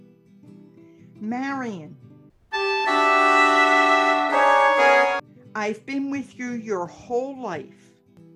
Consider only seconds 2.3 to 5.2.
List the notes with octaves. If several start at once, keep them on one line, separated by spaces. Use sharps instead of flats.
G4 A5
D4 F#4 G4 E5 F#5
D4 D#4 G#4 C#5
B3 C#4 G#4 A#4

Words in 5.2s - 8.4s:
I've been with you your whole life,